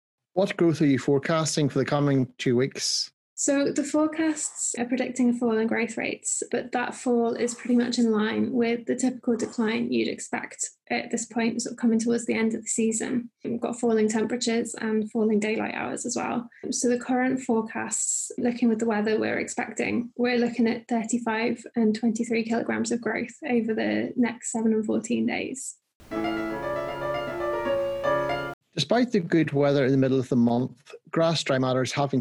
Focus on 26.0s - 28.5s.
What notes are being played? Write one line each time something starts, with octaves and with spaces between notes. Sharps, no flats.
A2 E3 E5
F5
E5
C#3 F3
D5
E5
C#3 F3 F5
D5
F5
A#2 F3 E5
D5
A#4
A#2 F3 C#5
C#3 F3 D5
F5